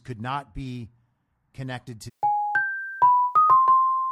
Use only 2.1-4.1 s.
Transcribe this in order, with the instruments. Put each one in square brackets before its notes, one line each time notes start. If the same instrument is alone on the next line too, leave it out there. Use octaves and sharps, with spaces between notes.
[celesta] G#5
G6
B5
D#6
C6
C6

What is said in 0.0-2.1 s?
could not be connected to